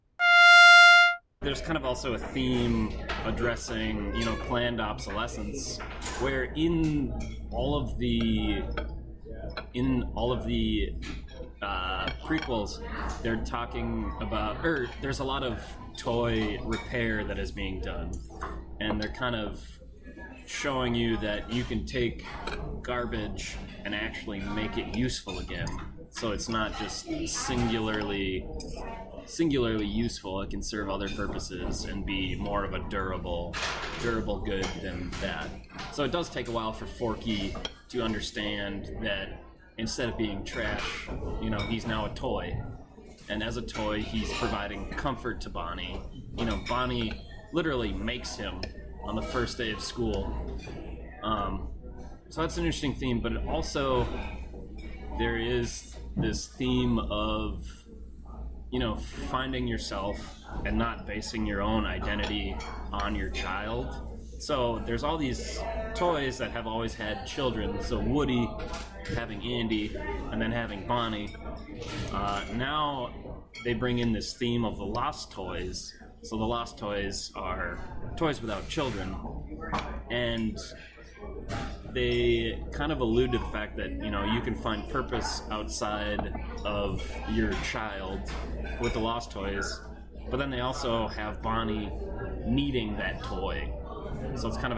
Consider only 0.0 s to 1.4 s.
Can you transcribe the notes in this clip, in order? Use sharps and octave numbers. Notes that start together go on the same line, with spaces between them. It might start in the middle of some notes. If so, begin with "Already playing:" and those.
F5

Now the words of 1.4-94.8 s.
there's kind of also a theme addressing you know planned obsolescence, where in all of the in all of the uh, prequels, they're talking about, or there's a lot of toy repair that is being done, and they're kind of showing you that you can take garbage and actually make it useful again. So it's not just singularly singularly useful. It can serve other purposes and be more of a durable durable good than that. So it does take a while for Forky to understand that instead of being trash, you know, he's now a toy. And as a toy, he's providing comfort to Bonnie. You know, Bonnie literally makes him on the first day of school. Um, so that's an interesting theme, but also there is this theme of you know finding yourself and not basing your own identity on your child. So there's all these toys that have always had children. So Woody having Andy and then having Bonnie. Uh, now they bring in this theme of the lost toys. So the lost toys are toys without children, and they kind of allude to the fact that you know you can find purpose outside of your child with the lost toys, but then they also have Bonnie needing that toy. So it's kind of